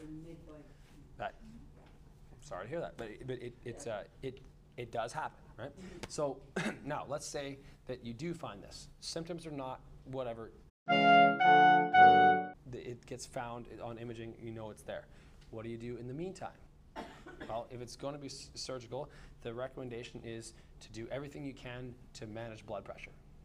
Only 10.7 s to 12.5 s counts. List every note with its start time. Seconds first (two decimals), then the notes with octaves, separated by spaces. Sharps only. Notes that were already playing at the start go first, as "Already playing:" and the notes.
10.88 C#3 E3 G#3 C#4 F5
11.40 D3 F3 A3 F#5
11.93 G2 D3 F#3 A#3 F#5